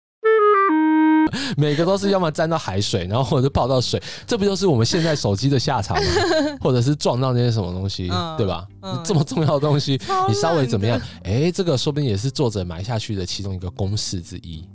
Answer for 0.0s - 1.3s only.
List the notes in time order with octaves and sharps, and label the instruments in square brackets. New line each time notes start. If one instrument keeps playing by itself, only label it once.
[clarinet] A4
G#4
G4
D#4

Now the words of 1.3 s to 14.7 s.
每个都是要么沾到海水，然后或者泡到水，这不就是我们现在手机的下场吗？或者是撞到那些什么东西，嗯对吧？嗯这么重要的东西，超你稍微怎么样的？哎，这个说不定也是作者埋下去的其中一个公式之一。